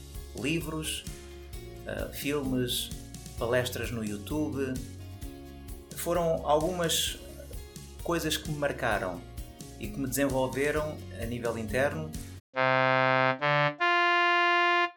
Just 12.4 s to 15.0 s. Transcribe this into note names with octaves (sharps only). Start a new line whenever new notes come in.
C3
D3
F4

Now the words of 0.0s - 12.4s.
Livros, uh, filmes, palestras no YouTube. Foram algumas coisas que me marcaram e que me desenvolveram a nível interno.